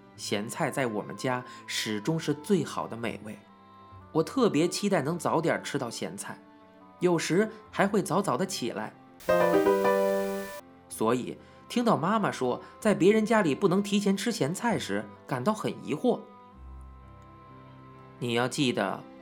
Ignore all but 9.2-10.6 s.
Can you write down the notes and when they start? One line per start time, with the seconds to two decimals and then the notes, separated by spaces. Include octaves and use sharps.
9.28 F3 C5 D#5
9.40 B4 D5
9.53 D#4 G4
9.66 G3 G4 B4
9.84 B4 D5